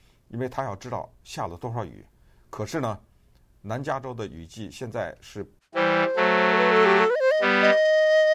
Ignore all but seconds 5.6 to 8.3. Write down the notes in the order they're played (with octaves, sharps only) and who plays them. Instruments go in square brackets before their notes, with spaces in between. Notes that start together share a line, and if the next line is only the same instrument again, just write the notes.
[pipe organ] E3 G3 [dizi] C5
[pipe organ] F#3 A3
[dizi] A4
B4
A4
G4
A4
B4
D#5
C5
D#5
[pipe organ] G3 B3
[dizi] D#5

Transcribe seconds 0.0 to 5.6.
因为他要知道下了多少雨。可是呢，南加州的雨季现在是